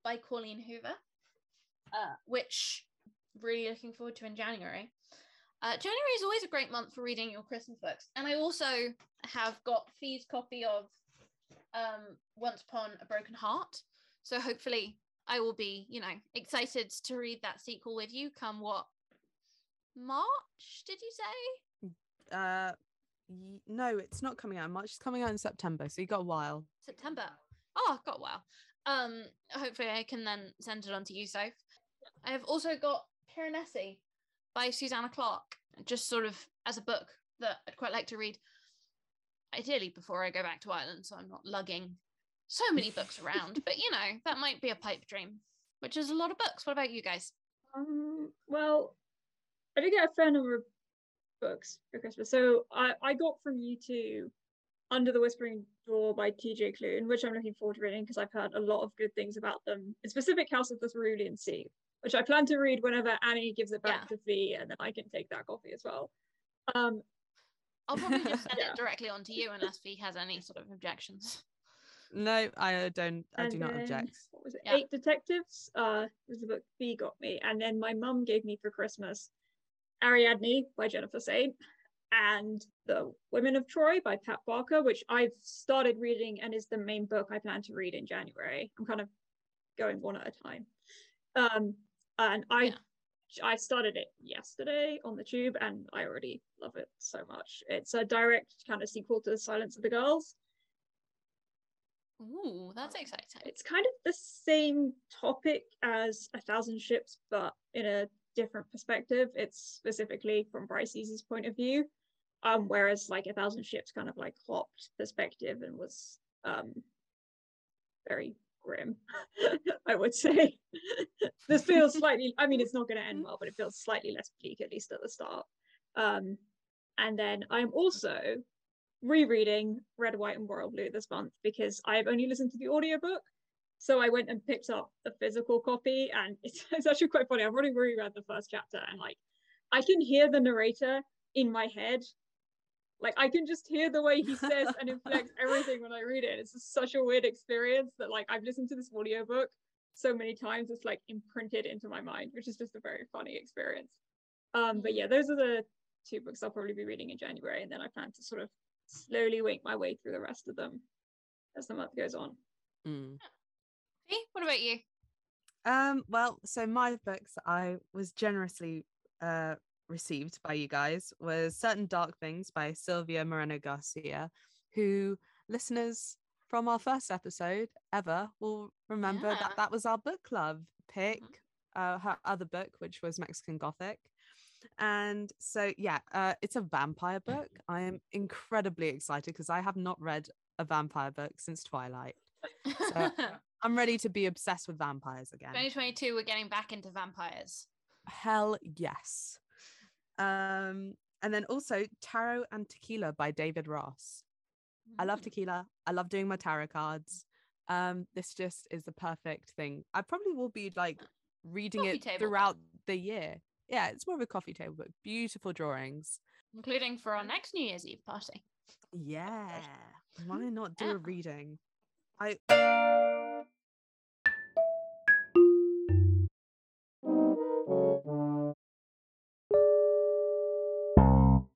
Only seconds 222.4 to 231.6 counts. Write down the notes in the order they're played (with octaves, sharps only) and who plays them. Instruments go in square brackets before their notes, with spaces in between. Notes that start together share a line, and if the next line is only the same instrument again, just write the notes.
[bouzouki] A#3 D4 D5 F5
[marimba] A6
E5
G#6
F4
F#2
[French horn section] G3 B3 C4 D#4
D#4 A#4 B4
C#3 F#3 G#3 F#4 A4 C#5
D3 D4
[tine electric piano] G#4 D5
[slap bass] C2